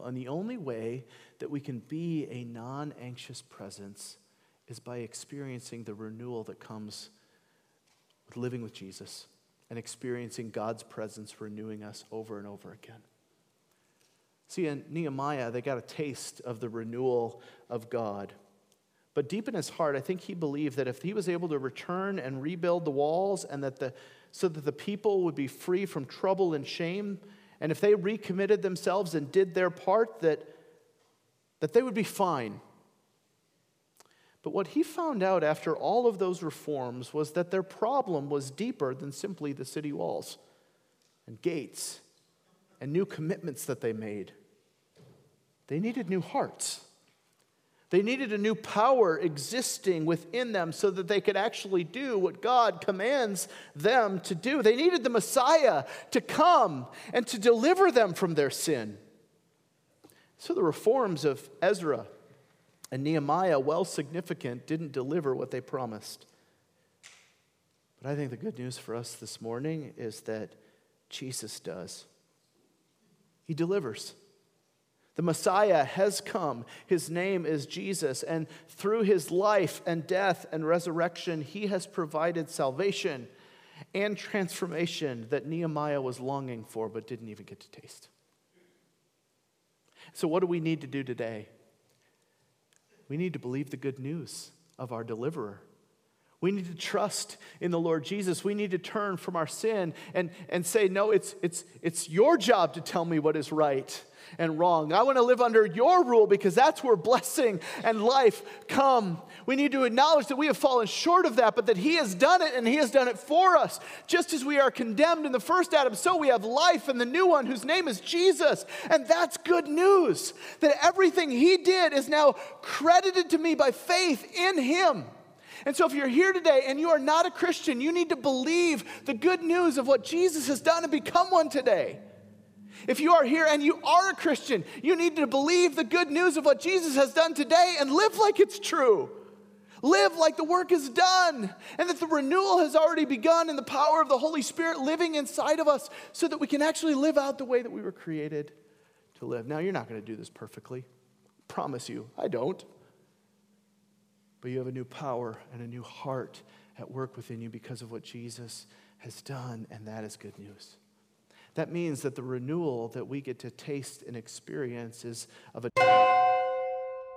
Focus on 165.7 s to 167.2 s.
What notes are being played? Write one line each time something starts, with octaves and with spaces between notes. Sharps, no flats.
C5 F#5